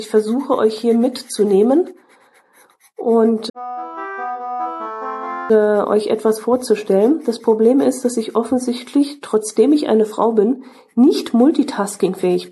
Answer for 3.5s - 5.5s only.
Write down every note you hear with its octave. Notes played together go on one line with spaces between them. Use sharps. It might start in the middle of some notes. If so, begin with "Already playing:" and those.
B3
E4
G4
B3
B3
E4
A3
C4
F4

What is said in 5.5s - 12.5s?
äh, euch etwas vorzustellen. Das Problem ist, dass ich offensichtlich, trotzdem ich eine Frau bin, nicht multitaskingfähig